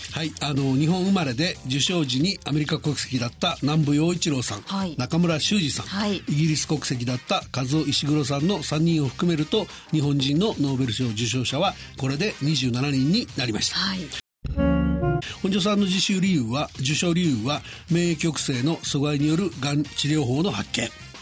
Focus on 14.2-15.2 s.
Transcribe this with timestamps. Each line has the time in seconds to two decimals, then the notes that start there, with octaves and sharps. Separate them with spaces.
14.45 D1 B1
14.57 D2 F3 A#3 C#4
15.02 B1 D3 E3 F4